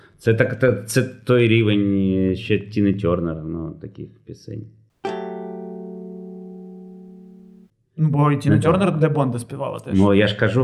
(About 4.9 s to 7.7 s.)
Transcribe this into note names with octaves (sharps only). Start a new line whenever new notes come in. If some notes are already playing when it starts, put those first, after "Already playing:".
F#3 A3 G4